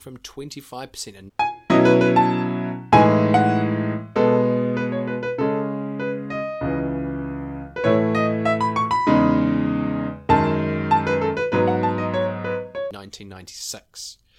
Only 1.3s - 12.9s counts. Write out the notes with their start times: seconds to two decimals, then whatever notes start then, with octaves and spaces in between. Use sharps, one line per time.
1.39 G#5
1.70 B2 F#3 C#4 E4 D#5
1.85 B4
2.01 B4
2.16 A5
2.92 A2 E3 G#3 D#4 G#5
3.34 F#5
4.16 B2 G#3 B3 A4
4.77 B4
4.92 C#5
5.07 B4
5.23 B4
5.38 C#3 G#3 C#4 A4
5.99 B4
6.30 D#5
6.61 C#2 C#3 E3
7.76 B4
7.84 A2 E3 A3 E4 C#5
8.15 D#5
8.45 E5
8.61 B5
8.76 C#6
8.91 B5
9.07 E2 C#3 G#3 D#4
10.29 F#2 D#3 G#3 A5
10.91 A5
11.07 B4
11.21 A4
11.37 B4
11.52 G#2 F#3 B3 B4
11.67 F#5
11.83 A5
11.98 D#5
12.14 C#5
12.44 B4
12.75 C#5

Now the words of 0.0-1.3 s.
from 25% in